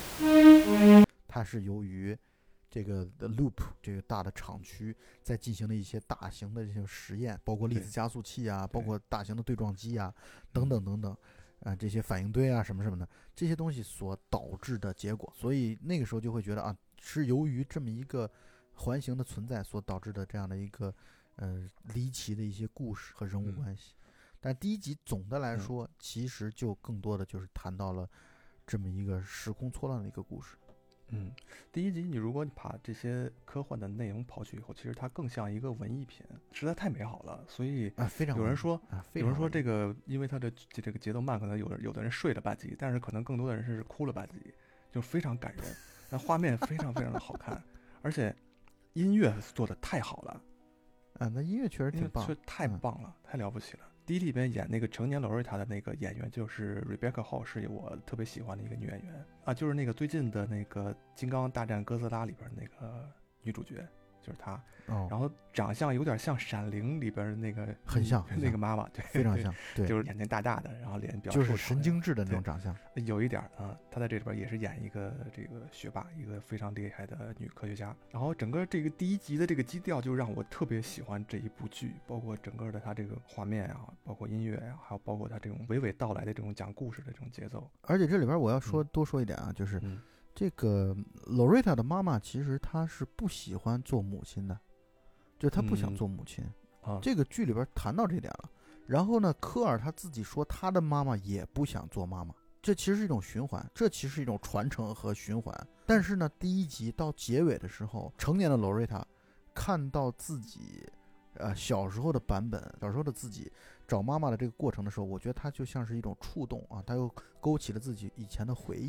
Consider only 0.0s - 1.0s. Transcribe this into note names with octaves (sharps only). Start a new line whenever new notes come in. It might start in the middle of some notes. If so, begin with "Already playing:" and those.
D#4
G#3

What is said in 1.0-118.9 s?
它是由于 这个的 loop 这个大的厂区在进行了一些大型的这些实验，包括粒子加速器啊，包括大型的对撞机啊，等等等等。啊，这些反应堆啊，什么什么的，这些东西所导致的结果，所以那个时候就会觉得啊，是由于这么一个环形的存在所导致的这样的一个呃离奇的一些故事和人物嗯关系。但第一集总的来说，其实就更多的就是谈到了这么一个时空错乱的一个故事。嗯，第一集你如果你把这些科幻的内容刨去以后，其实它更像一个文艺品，实在太美好了。所以啊，非常有人说，有人说这个，因为它的这这个节奏慢，可能有的有的人睡了半集，但是可能更多的人是哭了半集，就非常感人。那画面非常非常的好看，而且音乐做的太好了，啊，那音乐确实挺棒确，太嗯棒了，太了不起了。第一里边演那个成年罗瑞塔的那个演员就是 Rebecca Hall，是我特别喜欢的一个女演员。啊，就是那个最近的那个《金刚大战哥斯拉》里边那个女主角，就是她。哦，然后长相有点像《闪灵》里边的那个很像那个妈妈，对，非常像，对，就是眼睛大大的，然后脸比较就是神经质的那种长相。有一点儿啊，她在这里边也是演一个这个学霸，一个非常厉害的女科学家。然后整个这个第一集的这个基调就让我特别喜欢这一部剧，包括整个的它这个画面啊，包括音乐啊，还有包括它这种娓娓道来的这种讲故事的这种节奏。而且这里边我要说嗯多说一点啊，就是嗯 这个 Loretta 的妈妈其实她是不喜欢做母亲的，就她不想嗯做母亲。啊，这个剧里边谈到这点了。然后呢，科尔他自己说他的妈妈也不想做妈妈，这其实是一种循环，这其实是一种传承和循环。但是呢，第一集到结尾的时候，成年的罗瑞塔看到自己，呃，小时候的版本，小时候的自己找妈妈的这个过程的时候，我觉得它就像是一种触动啊，它又勾起了自己以前的回忆。